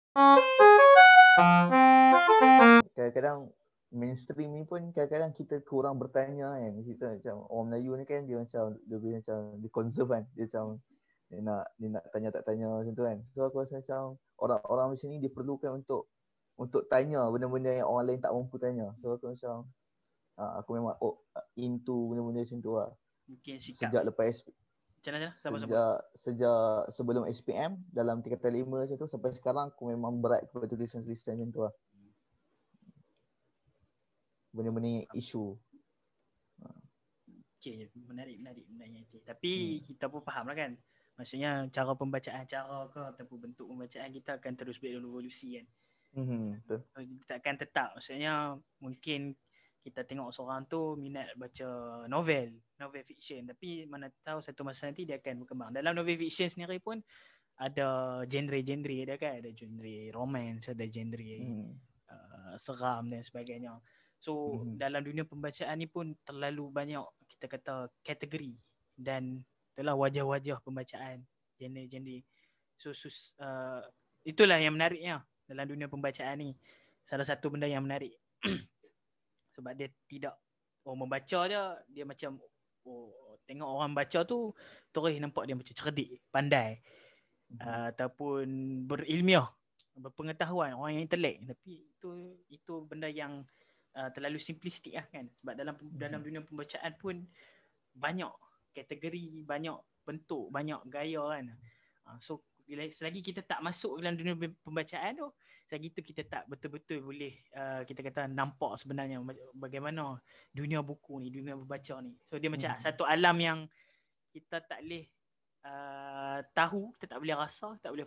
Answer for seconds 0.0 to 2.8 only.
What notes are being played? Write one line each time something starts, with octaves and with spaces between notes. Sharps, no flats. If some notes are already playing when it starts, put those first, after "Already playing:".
C#4
C5
G#4
C#5
F#5
F#5
F3
C4
F4
A4
C4
A#3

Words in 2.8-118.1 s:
kadang-kadang mainstream ni pun kadang-kadang kita kurang bertanya kan. Kita macam orang Melayu ni kan dia macam lebih macam di conserve kan. Dia macam dia nak dia nak tanya tak tanya macam tu kan. So aku rasa macam orang-orang macam ni diperlukan untuk untuk tanya benda-benda yang orang lain tak mampu tanya. So aku macam ah, aku memang oh, into benda-benda macam tu lah. Mungkin sikap. Sejak lepas macam mana? Sama -sama. Sejak, sejak sebelum SPM dalam tingkatan lima macam tu sampai sekarang aku memang berat kepada tulisan-tulisan macam tu lah. Benda-benda isu. Okay, menarik, menarik, menarik. Okay. Tapi hmm. kita pun faham lah kan. Maksudnya cara pembacaan cara ke ataupun bentuk pembacaan kita akan terus berevolusi kan. Hmm, betul. Kita akan tetap. Maksudnya mungkin kita tengok seorang tu minat baca novel, novel fiction tapi mana tahu satu masa nanti dia akan berkembang. Dalam novel fiction sendiri pun ada genre-genre dia kan, ada genre romance, ada genre hmm. uh, seram dan sebagainya. So hmm. dalam dunia pembacaan ni pun terlalu banyak kita kata kategori dan itulah wajah-wajah pembacaan genre-genre. So sus, uh, itulah yang menariknya dalam dunia pembacaan ni. Salah satu benda yang menarik. sebab dia tidak oh membaca je dia macam oh tengok orang baca tu terus nampak dia macam cerdik pandai mm-hmm. uh, ataupun berilmiah berpengetahuan orang yang intelek tapi itu itu benda yang uh, terlalu simplistik lah kan sebab dalam mm-hmm. dalam dunia pembacaan pun banyak kategori banyak bentuk banyak gaya kan uh, so selagi kita tak masuk dalam dunia pembacaan tu selagi tu kita tak betul-betul boleh uh, kita kata nampak sebenarnya bagaimana dunia buku ni dunia membaca ni. So dia macam hmm. satu alam yang kita tak boleh uh, tahu kita tak boleh rasa tak boleh